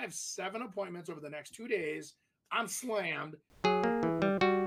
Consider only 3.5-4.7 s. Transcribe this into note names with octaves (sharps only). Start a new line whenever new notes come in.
F#3 G#4
A#3
E3
G3
G3 F#4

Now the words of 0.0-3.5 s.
have seven appointments over the next two days. I'm slammed,